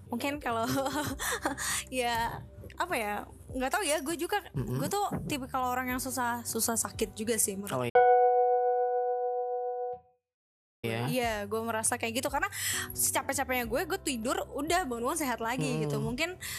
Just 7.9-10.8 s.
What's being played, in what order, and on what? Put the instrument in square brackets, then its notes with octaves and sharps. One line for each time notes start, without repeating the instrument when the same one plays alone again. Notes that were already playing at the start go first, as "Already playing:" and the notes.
[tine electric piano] B4 F#5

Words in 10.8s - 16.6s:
iya? iya gue merasa kayak gitu. Karena secapek-capeknya gue gue tidur udah bangun sehat lagi gitu. Mungkin